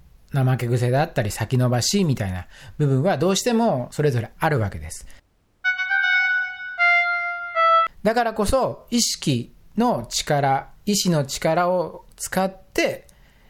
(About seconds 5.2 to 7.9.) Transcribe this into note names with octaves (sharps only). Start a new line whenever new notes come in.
F#5
F#5
G5
F#5
F5
E5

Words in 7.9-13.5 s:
だからこそ意識の力、意志の力を使って、